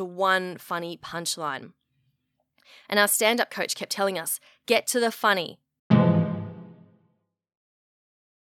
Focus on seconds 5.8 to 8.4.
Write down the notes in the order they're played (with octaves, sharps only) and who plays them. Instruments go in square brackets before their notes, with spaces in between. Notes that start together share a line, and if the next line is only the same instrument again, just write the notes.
[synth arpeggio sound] G#2 C3 E3 F3 G#3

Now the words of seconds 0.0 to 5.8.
one funny punchline. And our stand up coach kept telling us get to the funny,